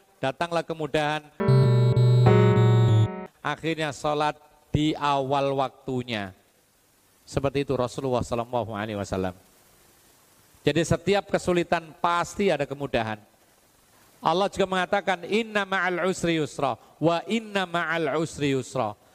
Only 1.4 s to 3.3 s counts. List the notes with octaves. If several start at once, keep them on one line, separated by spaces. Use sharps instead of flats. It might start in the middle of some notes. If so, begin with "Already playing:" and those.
Already playing: G3 A3
C3
B2
B2
A#2 F#3 G#3
A#2
A2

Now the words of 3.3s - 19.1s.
akhirnya salat di awal waktunya. Seperti itu Rasulullah Sallallahu Alaihi Wasallam. Jadi setiap kesulitan pasti ada kemudahan. Allah juga mengatakan inna ma'al usri yusra wa inna ma'al usri yusra.